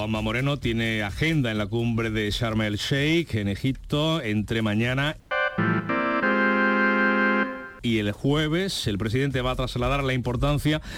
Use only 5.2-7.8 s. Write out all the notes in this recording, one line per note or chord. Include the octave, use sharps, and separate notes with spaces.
C5 D5 F#5 G5
A2 E3 F3 G3
A#3 C4 E4 D5
G#3 C4 F4 G4 C5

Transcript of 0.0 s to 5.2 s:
Juanma Moreno tiene agenda en la cumbre de Sharm el Sheikh en Egipto entre mañana